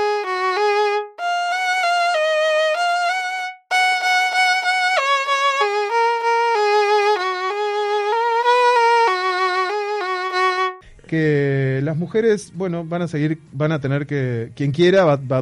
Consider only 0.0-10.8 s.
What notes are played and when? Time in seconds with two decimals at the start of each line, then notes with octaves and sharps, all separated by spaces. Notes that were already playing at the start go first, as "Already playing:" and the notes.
Already playing: G#4
0.26 F#4
0.56 G#4
1.20 F5
1.52 F#5
1.83 F5
2.14 D#5
2.77 F5
3.09 F#5
3.71 F#5
4.03 F#5
4.35 F#5
4.65 F#5
4.98 C#5
5.29 C#5
5.61 G#4
5.92 A#4
6.24 A#4
6.55 G#4
7.18 F#4
7.50 G#4
8.12 A#4
8.44 B4
8.76 A#4
9.07 F#4
9.69 G#4
10.01 F#4
10.33 F#4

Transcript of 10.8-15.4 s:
que las mujeres, bueno, van a seguir, van a tener que, quien quiera va, va-